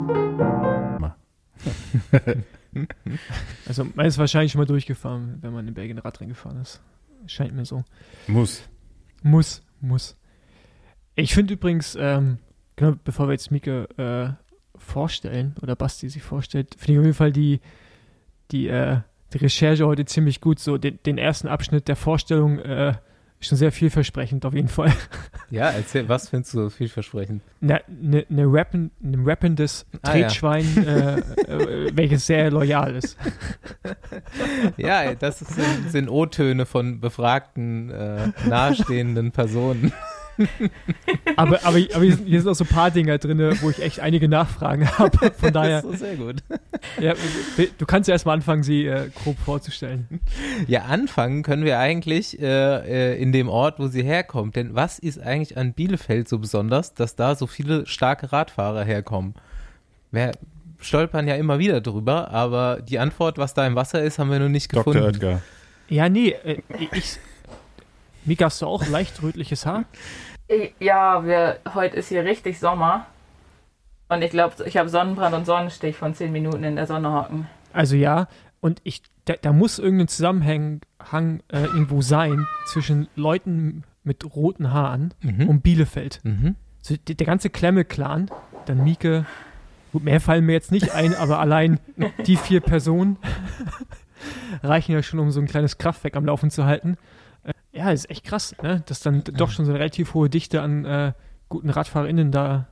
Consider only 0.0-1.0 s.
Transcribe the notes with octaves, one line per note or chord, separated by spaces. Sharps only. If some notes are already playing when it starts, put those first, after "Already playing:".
Already playing: D#2 C#3 F3
A#4
G#4
C2 A#2 F3 A#4
C5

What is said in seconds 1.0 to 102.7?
mal. Also man ist wahrscheinlich schon mal durchgefahren, wenn man in Belgien Radrennen gefahren ist. Scheint mir so. Muss. Muss, muss. Ich finde übrigens, ähm, genau, bevor wir jetzt Mieke äh, vorstellen, oder Basti sich vorstellt, finde ich auf jeden Fall die, die, äh, die Recherche heute ziemlich gut. So den, den ersten Abschnitt der Vorstellung äh, ist schon sehr vielversprechend auf jeden Fall. Ja, erzähl, was findest du vielversprechend? Eine ne, ne rappen, ne rappendes Ah, ja. Tretschwein, äh, äh, welches sehr loyal ist. Ja, das sind, sind O-Töne von befragten, äh, nahestehenden Personen. Aber, aber, aber hier, sind, hier sind auch so ein paar Dinger drin, wo ich echt einige Nachfragen habe. Von daher, Das ist so sehr gut. ja, du kannst ja erstmal anfangen, sie äh, grob vorzustellen. Ja, anfangen können wir eigentlich äh, äh, in dem Ort, wo sie herkommt. Denn was ist eigentlich an Bielefeld so besonders, dass da so viele starke Radfahrer herkommen? Wir stolpern ja immer wieder drüber, aber die Antwort, was da im Wasser ist, haben wir noch nicht Dr. gefunden. Oetker. Ja, nee, äh, ich. Mika, hast du auch leicht rötliches Haar? Ja, wir, heute ist hier richtig Sommer. Und ich glaube, ich habe Sonnenbrand und Sonnenstich von 10 Minuten in der Sonne hocken. Also ja, und ich, da, da muss irgendein Zusammenhang Hang, äh, irgendwo sein zwischen Leuten mit roten Haaren Mhm. und Bielefeld. Mhm. So, der, der ganze Klemme-Clan, dann Mieke, gut, mehr fallen mir jetzt nicht ein, aber allein die vier Personen reichen ja schon, um so ein kleines Kraftwerk am Laufen zu halten. Ja, ist echt krass, ne? dass dann doch schon so eine relativ hohe Dichte an äh, guten RadfahrerInnen da